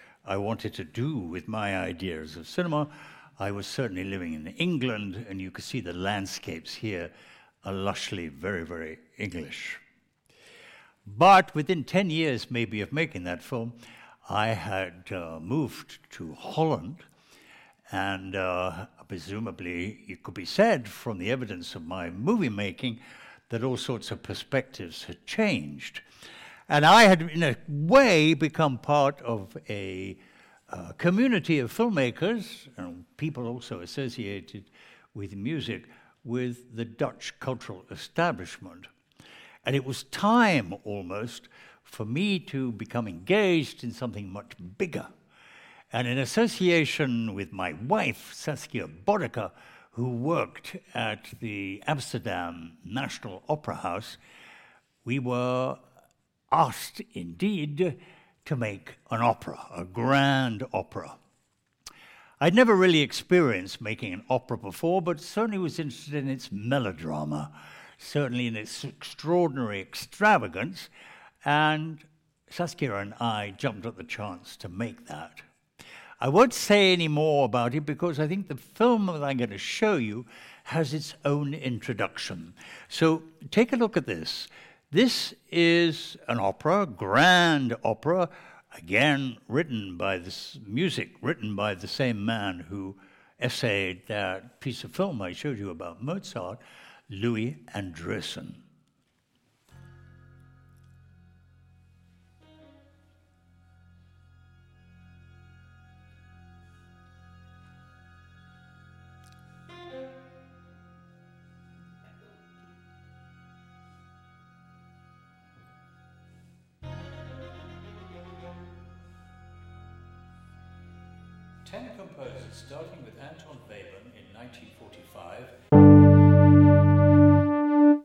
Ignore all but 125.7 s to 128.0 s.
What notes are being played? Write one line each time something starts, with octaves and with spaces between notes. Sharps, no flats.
G2 D3 D4